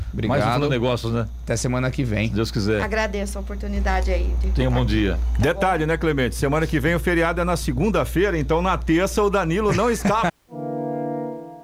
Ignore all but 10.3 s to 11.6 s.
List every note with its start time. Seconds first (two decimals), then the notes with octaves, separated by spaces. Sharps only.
10.51 D3 E3 A#3